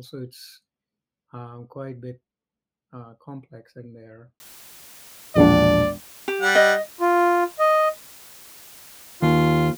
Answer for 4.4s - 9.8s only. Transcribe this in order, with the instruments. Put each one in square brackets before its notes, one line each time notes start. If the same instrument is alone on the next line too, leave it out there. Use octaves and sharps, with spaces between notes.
[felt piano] E1 A#1 D4 [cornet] D5
[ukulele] G4
[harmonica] G3 F#5
[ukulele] D#5
[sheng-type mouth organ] F4
D#5
[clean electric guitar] D#2 [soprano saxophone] F4